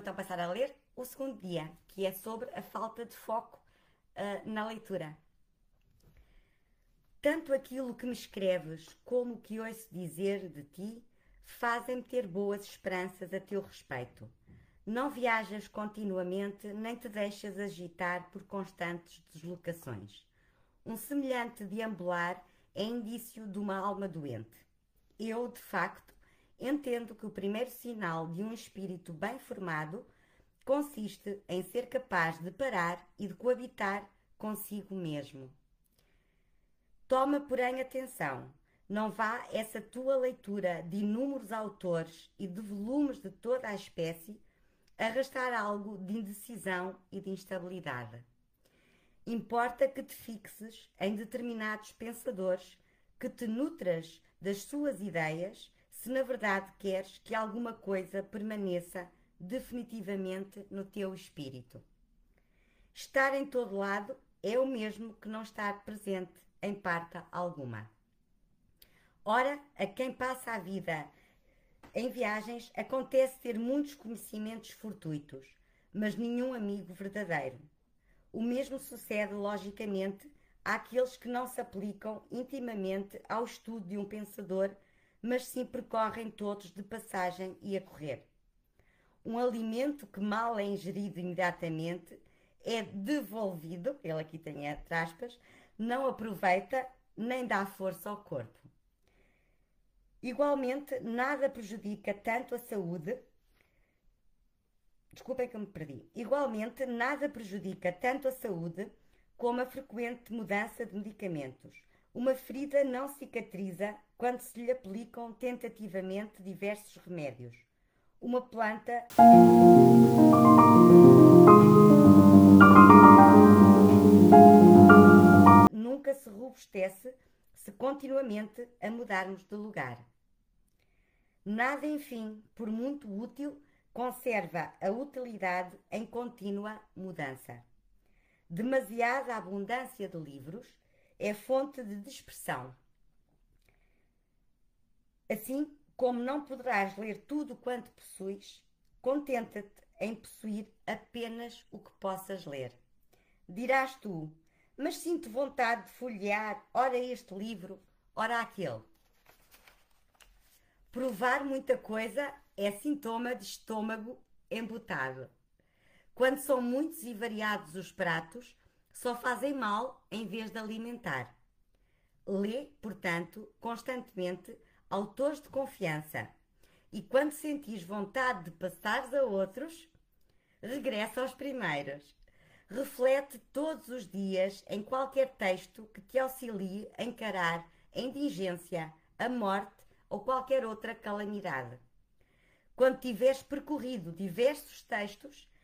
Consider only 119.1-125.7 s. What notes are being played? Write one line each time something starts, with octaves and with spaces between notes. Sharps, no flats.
A#3 F5 G#5
F3
A#3
F3
C3
A#3
A#3
D#4
A#3 D6
D#4 C6
A#3 A#5 D6
F3
F3
C3
D#4
F3
G#3 C6 D#6
D#3
G#3
D4
G2
D4
G2
G2
D4 D6 F6
D6
G2 C6 D#6
G#3 A#5 D6
D4 A#5 D6
D4 G5 A#5
G#3
G2
G2
G#3
G2
G#3
F3
G#3 F5 G#5
G#3
F3
G2
G#3 D6 F6
F3
F3
G2
A#5 D6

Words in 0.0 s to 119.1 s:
então passar a ler o segundo dia, que é sobre a falta de foco uh, na leitura. Tanto aquilo que me escreves como o que ouço dizer de ti fazem-me ter boas esperanças a teu respeito. Não viajas continuamente, nem te deixas agitar por constantes deslocações. Um semelhante deambular é indício de uma alma doente. Eu, de facto, entendo que o primeiro sinal de um espírito bem formado consiste em ser capaz de parar e de coabitar consigo mesmo. Toma, porém, atenção não vá essa tua leitura de inúmeros autores e de volumes de toda a espécie arrastar algo de indecisão e de instabilidade. Importa que te fixes em determinados pensadores, que te nutras das suas ideias, se na verdade queres que alguma coisa permaneça definitivamente no teu espírito. Estar em todo lado é o mesmo que não estar presente em parte alguma. Ora, a quem passa a vida em viagens acontece ter muitos conhecimentos fortuitos, mas nenhum amigo verdadeiro. O mesmo sucede, logicamente, àqueles que não se aplicam intimamente ao estudo de um pensador, mas sim percorrem todos de passagem e a correr. Um alimento que mal é ingerido imediatamente é devolvido, ele aqui tem entre aspas, não aproveita nem dá força ao corpo. Igualmente, nada prejudica tanto a saúde. Desculpem que me perdi. Igualmente, nada prejudica tanto a saúde como a frequente mudança de medicamentos. Uma ferida não cicatriza quando se lhe aplicam tentativamente diversos remédios. Uma planta